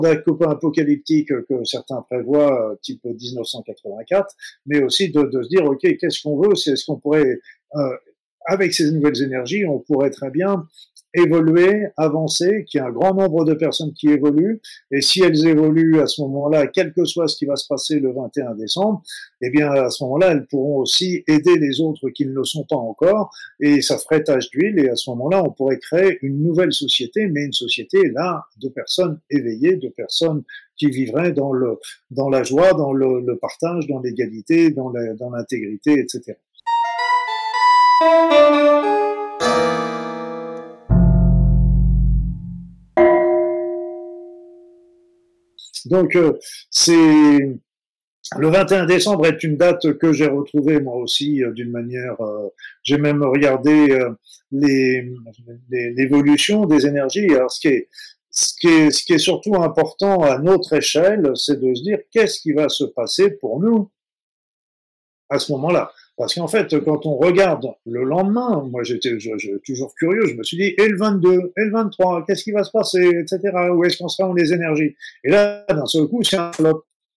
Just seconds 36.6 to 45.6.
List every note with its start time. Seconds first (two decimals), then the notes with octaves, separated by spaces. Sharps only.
36.67 A#5
36.84 F5
36.99 B5
37.28 A5
37.54 B5
38.01 E4
38.30 D4
38.53 D4
38.82 G#4
39.40 E3 A#3 B3 D#4 D5
40.89 G#1 C3 F3
42.97 F4 D#5 F5 F#5